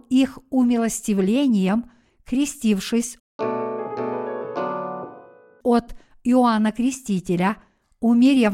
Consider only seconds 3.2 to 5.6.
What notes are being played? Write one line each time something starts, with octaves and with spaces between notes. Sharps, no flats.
B2 A3 D4 A4
A4
G#4
G#4
B2 A3 D4 A4
B4
C#5
A4
D3 F#3 B3 D4 F4 B4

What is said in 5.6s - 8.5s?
от Иоанна Крестителя, умерев